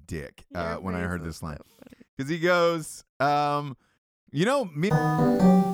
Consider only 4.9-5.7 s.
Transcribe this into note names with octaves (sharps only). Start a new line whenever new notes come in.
D#3 B3
G2 B3
F#3 G4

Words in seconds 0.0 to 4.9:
dick uh, when I heard this line so because he goes, um, you know, me